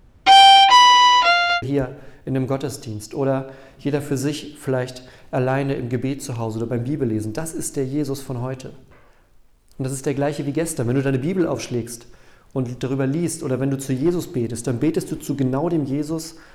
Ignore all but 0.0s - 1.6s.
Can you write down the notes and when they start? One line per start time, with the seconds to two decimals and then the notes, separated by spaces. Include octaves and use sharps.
0.26 G5
0.70 B5
1.24 F5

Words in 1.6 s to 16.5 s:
hier in einem Gottesdienst oder jeder für sich vielleicht alleine im Gebet zu Hause oder beim Bibellesen. Das ist der Jesus von heute. Und das ist der gleiche wie gestern. Wenn du deine Bibel aufschlägst und darüber liest oder wenn du zu Jesus betest, dann betest du zu genau dem Jesus,